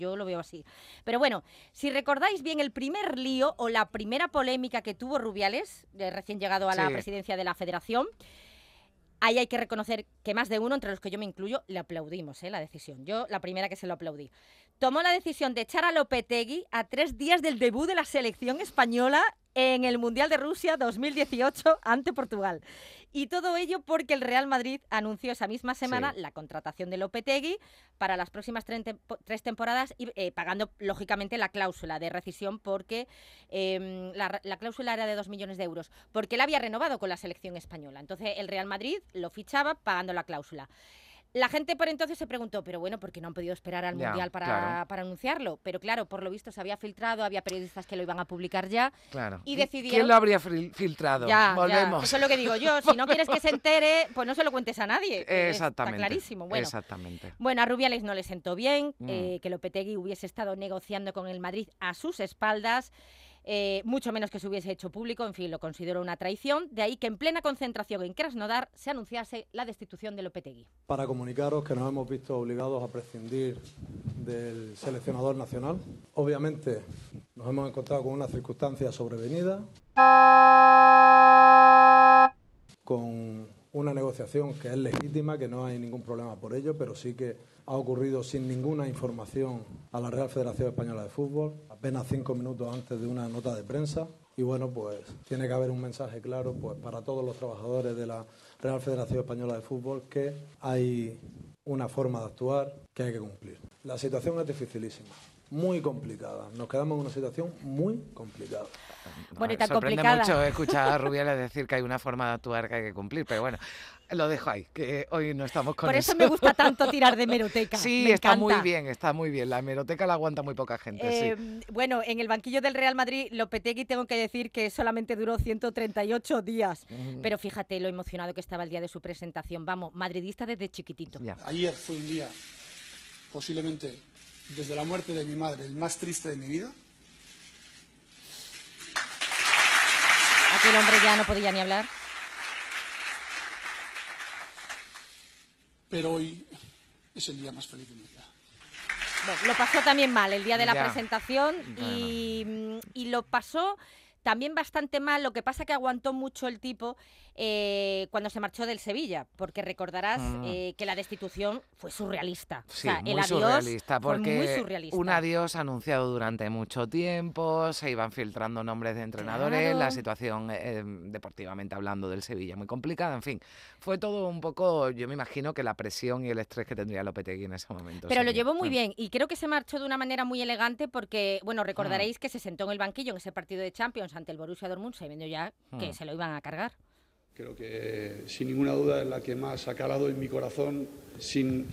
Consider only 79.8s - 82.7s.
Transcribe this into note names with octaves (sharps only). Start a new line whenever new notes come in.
C4 G#5